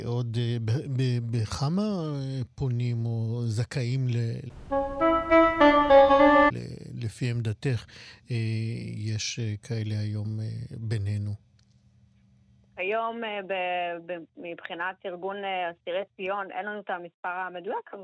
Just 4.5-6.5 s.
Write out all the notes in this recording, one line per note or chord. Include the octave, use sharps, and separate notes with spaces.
C#4
E4
E4
D4
C#4
C#4
D4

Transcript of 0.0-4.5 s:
עוד, אה, בכמה אה, פונים או זכאים